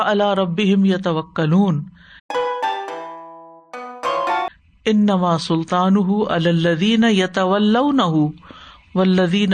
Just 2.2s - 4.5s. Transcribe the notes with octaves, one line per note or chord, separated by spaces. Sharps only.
B4 G#5
G4 A5
E3
B3
E3 F3 C#5 C6
F4 F#4 A5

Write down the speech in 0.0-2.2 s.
اللہ رب یا توکلون